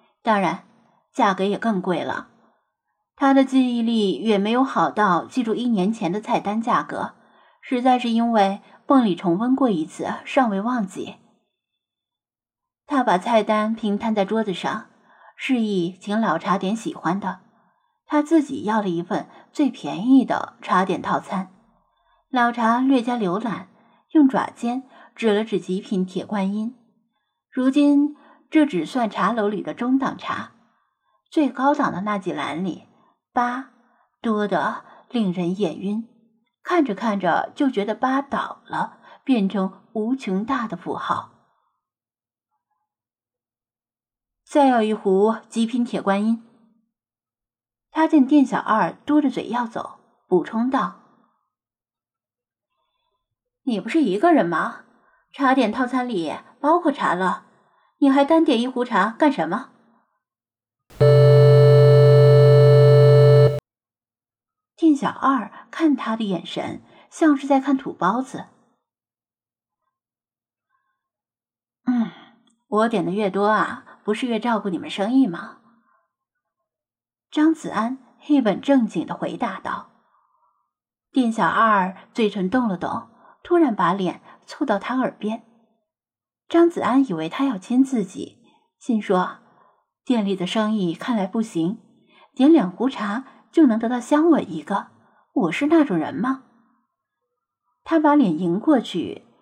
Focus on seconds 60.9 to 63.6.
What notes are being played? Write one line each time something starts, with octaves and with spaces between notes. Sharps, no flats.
C3 A4 D5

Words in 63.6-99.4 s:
店小二看他的眼神像是在看土包子。嗯，我点的越多啊，不是越照顾你们生意吗？张子安一本正经的回答道。店小二嘴唇动了动，突然把脸凑到他耳边。张子安以为他要亲自己，心说店里的生意看来不行，点两壶茶就能得到香吻一个，我是那种人吗？他把脸迎过去，